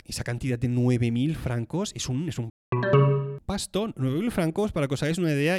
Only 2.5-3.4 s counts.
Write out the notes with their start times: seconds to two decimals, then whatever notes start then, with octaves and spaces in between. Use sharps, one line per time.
2.72 B2
2.83 G3
2.93 C#3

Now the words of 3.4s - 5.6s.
pastón. 9.000 francos, para que os hagáis una idea,